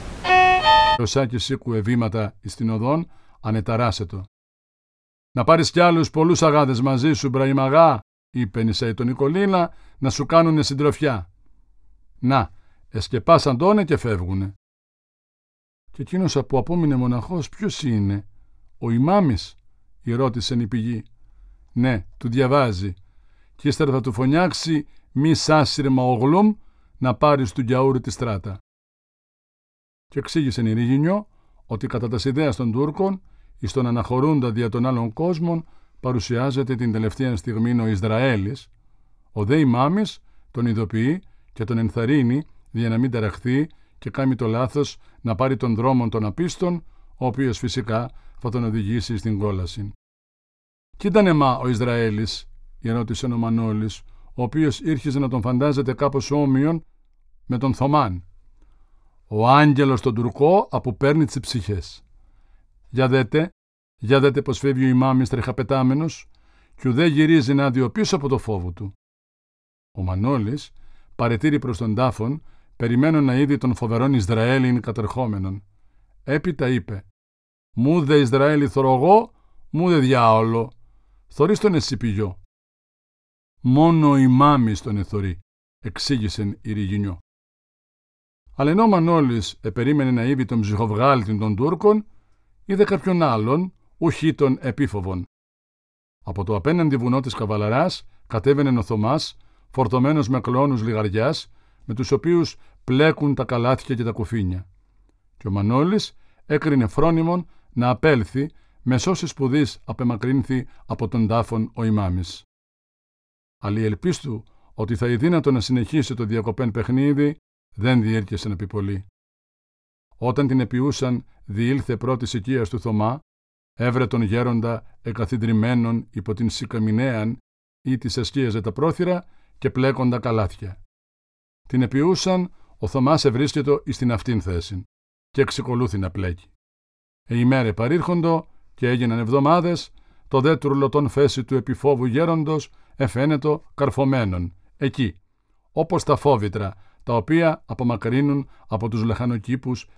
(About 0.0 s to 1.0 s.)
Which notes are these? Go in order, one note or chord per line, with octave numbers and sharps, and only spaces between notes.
F#4
D#5 A5